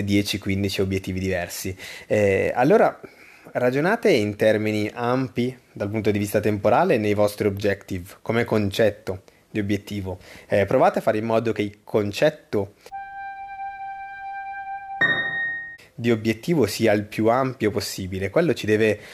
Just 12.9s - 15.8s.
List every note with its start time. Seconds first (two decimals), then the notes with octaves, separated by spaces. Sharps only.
12.92 G5
15.01 A#6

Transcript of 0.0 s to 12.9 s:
10-15 obiettivi diversi. Eh, allora ragionate in termini ampi dal punto di vista temporale nei vostri objective come concetto di obiettivo. Eh, provate a fare in modo che il concetto